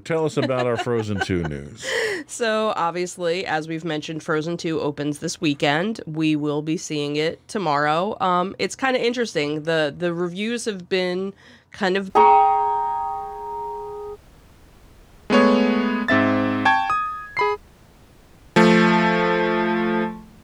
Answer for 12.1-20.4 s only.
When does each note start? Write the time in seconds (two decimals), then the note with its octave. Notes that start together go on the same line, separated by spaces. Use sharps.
12.15 G#4 G5 A#5 C#6
15.30 G#3 A3 B3 C#5
16.08 G#2 C4 E5 A6
16.65 G5 A5 C#6 G#6
16.90 D#6
17.37 G#4 B5 C7
18.56 F3 A3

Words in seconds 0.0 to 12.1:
tell us about our Frozen Two news. So obviously, as we've mentioned, Frozen 2 opens this weekend. We will be seeing it tomorrow. Um, it's kind of interesting. The the reviews have been kind of